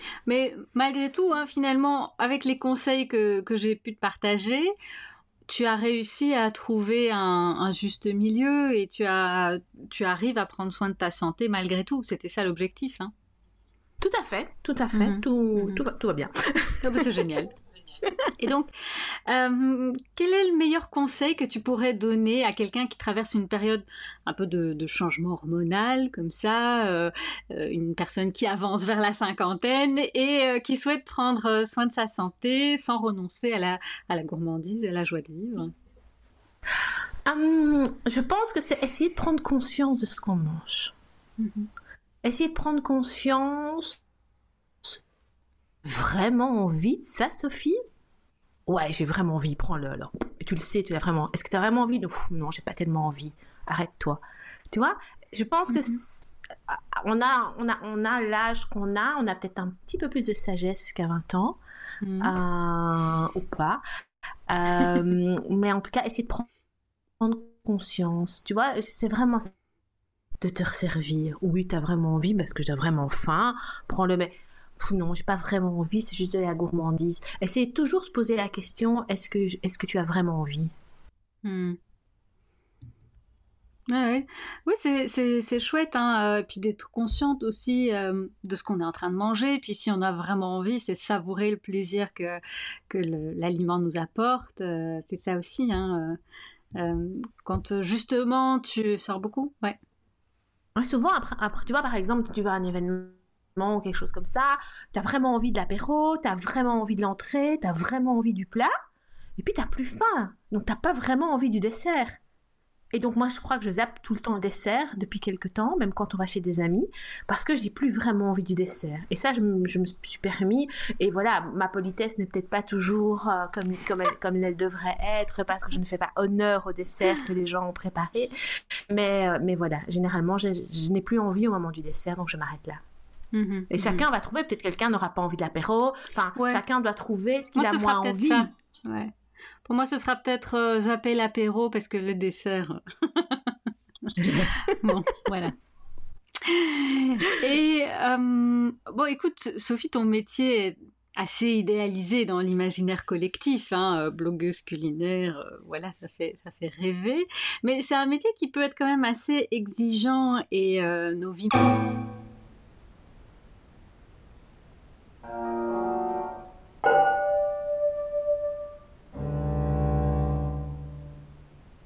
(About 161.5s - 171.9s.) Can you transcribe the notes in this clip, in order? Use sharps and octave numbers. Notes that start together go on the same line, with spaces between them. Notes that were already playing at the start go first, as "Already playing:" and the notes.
A2 B3 G5 C#6
A#2 A#3 G5
A#4 D5 D#5
F#3 G#3 F5
A3
D4 A#4 B4 G5
C5 D5 G5
C#2 D3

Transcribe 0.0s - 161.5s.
Mais malgré tout, hein, finalement, avec les conseils que, que j'ai pu te partager, tu as réussi à trouver un, juste milieu et tu as tu arrives à prendre soin de ta santé malgré tout. C'était ça l'objectif. Hein. Tout à fait, tout à fait, mhm. tout, tout, va, tout va bien. C'est génial. Et donc, euh, quel est le meilleur conseil que tu pourrais donner à quelqu'un qui traverse une période un peu de, changement hormonal, comme ça, euh, euh, une personne qui avance vers la cinquantaine et qui souhaite prendre soin de sa santé sans renoncer à la, à la gourmandise et à la joie de vivre? Hum, Je pense que c'est essayer de prendre conscience de ce qu'on mange. Mm-hmm. Essayer de prendre conscience vraiment envie de ça, Sophie? Ouais, j'ai vraiment envie, prends-le alors. Et tu le sais, tu l'as vraiment. Est-ce que tu as vraiment envie? Non, non, j'ai pas tellement envie. Arrête-toi. Tu vois? Je pense que mm-hmm. on a, on a, on a l'âge qu'on a. On a peut-être un petit peu plus de sagesse qu'à 20 ans, mm-hmm. euh, ou pas. Euh, mais en tout cas, essayer de prendre conscience. Tu vois, c'est vraiment de te resservir. Oui, tu as vraiment envie parce que j'ai vraiment faim? Prends-le, mais non, j'ai pas vraiment envie, c'est juste de la gourmandise. Essayez toujours se poser la question est-ce que, est-ce que tu as vraiment envie? Hmm. ouais. Oui, c'est, chouette, hein, euh, puis d'être consciente aussi euh, de ce qu'on est en train de manger. Puis si on a vraiment envie, c'est savourer le plaisir que, que l'aliment nous apporte. Euh, c'est ça aussi. Hein, quand justement tu sors beaucoup, ouais. Souvent, après, après, tu vois, par exemple, tu vas à un événement ou quelque chose comme ça, tu vraiment envie de l'apéro, tu as vraiment envie de l'entrée, tu as vraiment envie du plat, et puis tu plus faim. Donc t'as pas vraiment envie du dessert. Et donc moi je crois que je zappe tout le temps le dessert depuis quelques temps, même quand on va chez des amis, parce que j'ai plus vraiment envie du dessert. Et ça je, me suis permis. Et voilà, ma politesse n'est peut-être pas toujours euh, comme comme elle, comme elle devrait être, parce que je ne fais pas honneur au dessert que les gens ont préparé. Mais euh, mais voilà, généralement je n'ai plus envie au moment du dessert, donc je m'arrête là. Mhm, et chacun mhm. va trouver, peut-être quelqu'un n'aura pas envie de l'apéro. Enfin, chacun doit trouver ce qu'il a moins envie. Ça. Ouais. Pour moi, ce sera peut-être euh, zapper l'apéro parce que le dessert. bon, voilà. Et euh, bon, écoute, Sophie, ton métier est assez idéalisé dans l'imaginaire collectif, hein, euh, blogueuse culinaire, euh, voilà, ça fait ça fait rêver. Mais c'est un métier qui peut être quand même assez exigeant et euh, nos vies